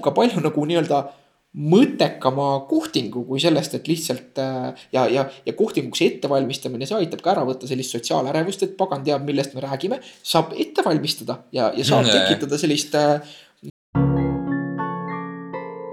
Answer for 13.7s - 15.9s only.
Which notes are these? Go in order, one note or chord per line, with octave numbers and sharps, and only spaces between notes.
C#2 F3 A#3 C#4 B4 F6
G#5 B6 C7
C#4 A6
A4 A5 C#6 F#6 G#6
D6 G#6 A#6 C7
A4 A#4 C5 B5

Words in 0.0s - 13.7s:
ka palju nagu nii-öelda mõttekama kohtingu kui sellest, et lihtsalt äh, ja, ja, ja kohtinguks ettevalmistamine, see aitab ka ära võtta sellist sotsiaalärevust, et pagan teab, millest me räägime. saab ette valmistada ja, ja saab tekitada sellist äh,